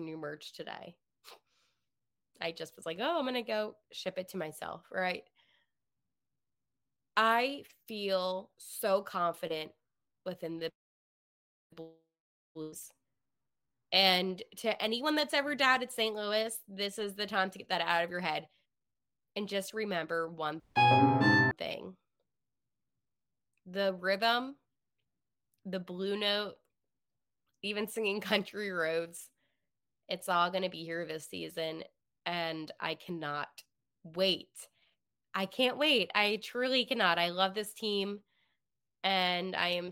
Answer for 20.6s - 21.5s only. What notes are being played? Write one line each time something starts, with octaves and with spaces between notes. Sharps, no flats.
B2 G#5
C3
C#3
G#2 A5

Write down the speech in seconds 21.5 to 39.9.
thing the rhythm the Blue Note, even singing Country Roads. It's all going to be here this season. And I cannot wait. I can't wait. I truly cannot. I love this team. and I am